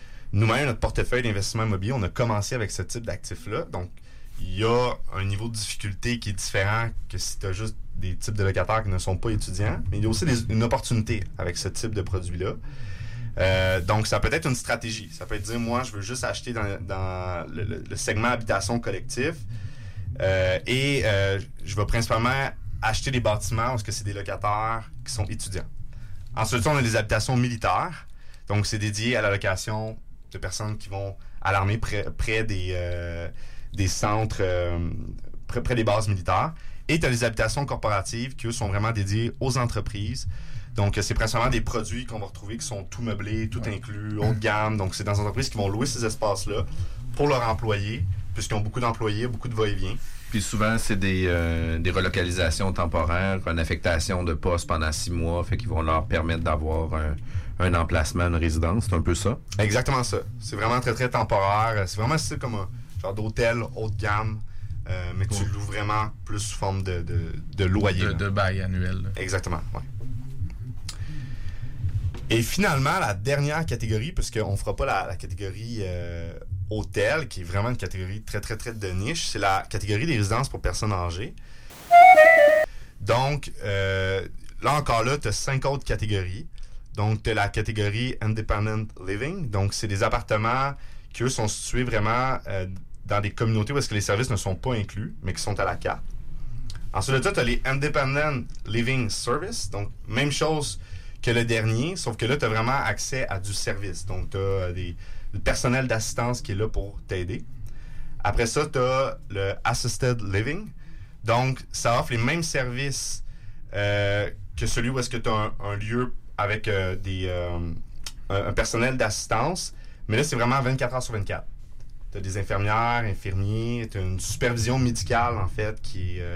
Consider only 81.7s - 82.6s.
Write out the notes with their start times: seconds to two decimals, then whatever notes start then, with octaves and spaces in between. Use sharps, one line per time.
81.91 F5
82.02 F#5
82.16 D#5
82.26 E5
82.38 D5
82.49 D#5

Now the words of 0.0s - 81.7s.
nous-mêmes, notre portefeuille d'investissement immobilier, on a commencé avec ce type d'actifs-là. Donc, il y a un niveau de difficulté qui est différent que si tu as juste des types de locataires qui ne sont pas étudiants. Mais il y a aussi une opportunité avec ce type de produit-là. Euh, donc, ça peut être une stratégie. Ça peut être dire, moi, je veux juste acheter dans, le, segment habitation collectif euh, et je vais principalement acheter des bâtiments parce que c'est des locataires qui sont étudiants. Ensuite, on a les habitations militaires. Donc, c'est dédié à la location de personnes qui vont à l'armée près, près des, euh, des centres, euh, près, près des bases militaires. Et tu as les habitations corporatives qui, eux, sont vraiment dédiées aux entreprises. Donc, c'est principalement des produits qu'on va retrouver qui sont tout meublés, tout inclus, haut de gamme. Donc, c'est dans des entreprises qui vont louer ces espaces-là pour leurs employés, puisqu'ils ont beaucoup d'employés, beaucoup de va-et-vient. Puis souvent, c'est des, euh, des relocalisations temporaires, une affectation de poste pendant six mois, fait qu'ils vont leur permettre d'avoir un, un emplacement, une résidence. C'est un peu ça? Exactement ça. C'est vraiment très, très temporaire. C'est vraiment style comme un genre d'hôtel haut de gamme, euh, mais tu loues vraiment plus sous forme de, de, de loyer. De, bail annuel. là. Exactement. Et finalement, la dernière catégorie, puisqu'on ne fera pas la, la catégorie euh, hôtel, qui est vraiment une catégorie très, très, très de niche, c'est la catégorie des résidences pour personnes âgées.